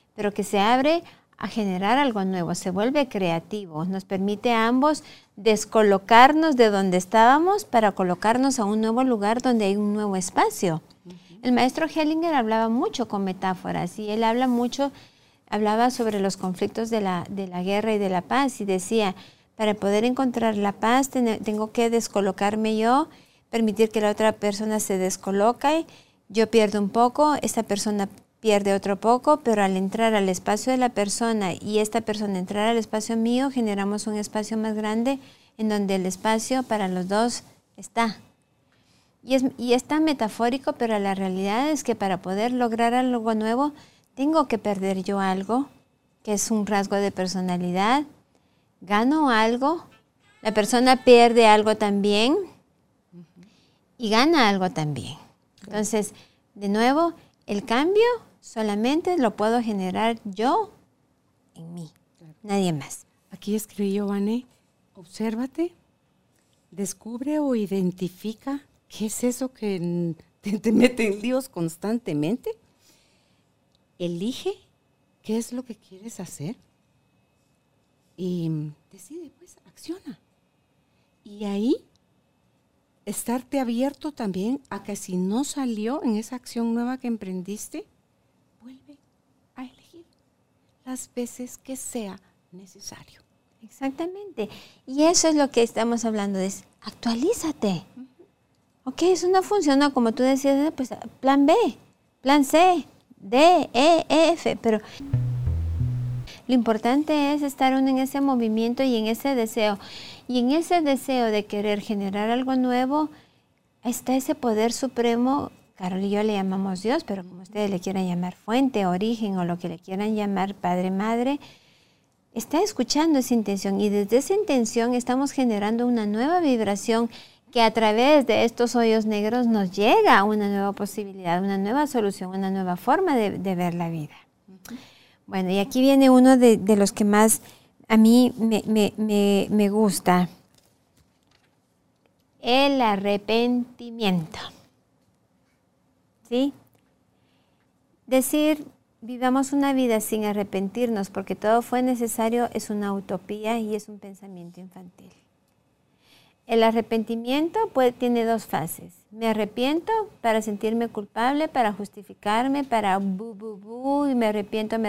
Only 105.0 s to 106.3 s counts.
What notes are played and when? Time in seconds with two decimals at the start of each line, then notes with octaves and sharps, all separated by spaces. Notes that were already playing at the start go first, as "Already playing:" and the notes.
Already playing: C#4
105.13 B2
105.46 E2
105.79 B2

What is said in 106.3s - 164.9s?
lo importante es estar uno en ese movimiento y en ese deseo. Y en ese deseo de querer generar algo nuevo, está ese poder supremo, Carol y yo le llamamos Dios, pero como ustedes le quieran llamar fuente, origen o lo que le quieran llamar Padre, Madre, está escuchando esa intención y desde esa intención estamos generando una nueva vibración que a través de estos hoyos negros nos llega a una nueva posibilidad, una nueva solución, una nueva forma de, ver la vida. Bueno, y aquí viene uno de, los que más a mí me gusta el arrepentimiento. ¿Sí? Decir, vivamos una vida sin arrepentirnos porque todo fue necesario es una utopía y es un pensamiento infantil. El arrepentimiento tiene dos fases. Me arrepiento para sentirme culpable, para justificarme, para bu, bu, bu, y me arrepiento, me